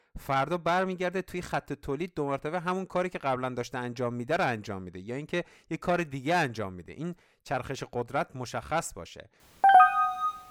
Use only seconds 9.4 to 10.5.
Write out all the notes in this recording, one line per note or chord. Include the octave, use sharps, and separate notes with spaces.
G5
G6
F#5
D#6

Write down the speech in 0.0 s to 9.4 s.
فردا برمیگرده توی خط تولید دو مرتبه همون کاری که قبلا داشته انجام میده رو انجام میده یا اینکه یه کار دیگه انجام میده. این چرخش قدرت مشخص باشه.